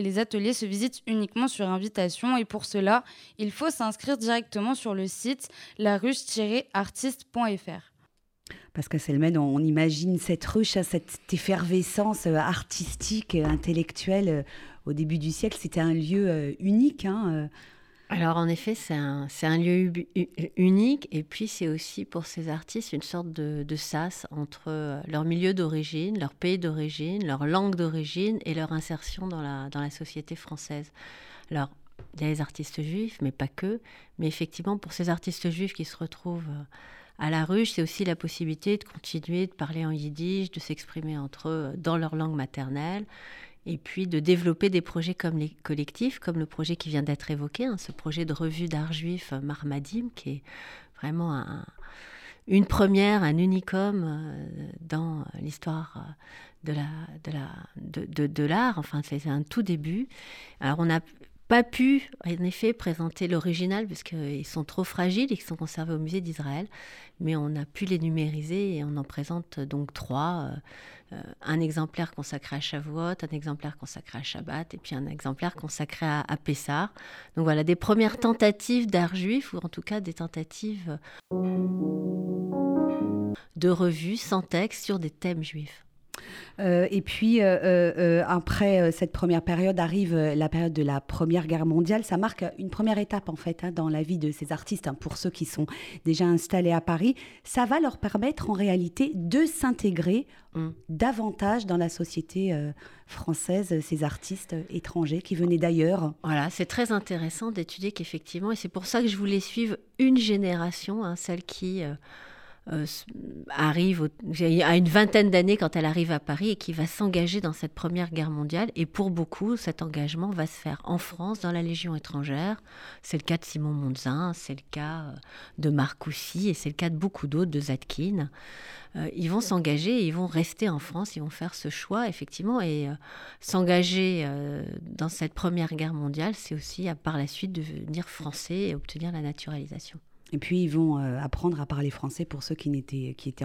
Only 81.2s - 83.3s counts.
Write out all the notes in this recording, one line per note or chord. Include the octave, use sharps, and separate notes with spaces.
F#3
F#3
D#3
F#3
F#3
C#4
D#4
G#2